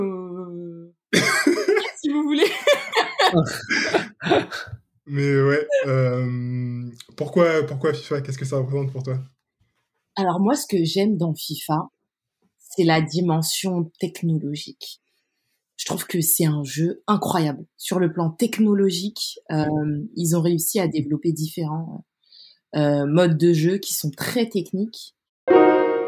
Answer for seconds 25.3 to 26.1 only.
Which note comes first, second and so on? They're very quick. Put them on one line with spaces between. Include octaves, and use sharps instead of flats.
C5 F#4 A#4 D#4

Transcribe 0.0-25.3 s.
ouais. si vous voulez. Mais ouais, euh... pourquoi, pourquoi FIFA? Qu'est-ce que ça représente pour toi? Alors moi, ce que j'aime dans FIFA, c'est la dimension technologique. Je trouve que c'est un jeu incroyable. Sur le plan technologique, euh, ils ont réussi à développer différents euh, modes de jeu qui sont très techniques.